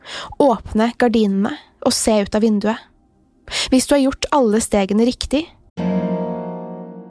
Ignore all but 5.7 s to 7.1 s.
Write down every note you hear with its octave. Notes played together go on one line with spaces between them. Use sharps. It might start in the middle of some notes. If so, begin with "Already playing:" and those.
F3 F#3 A#3 C#4 D#4 E4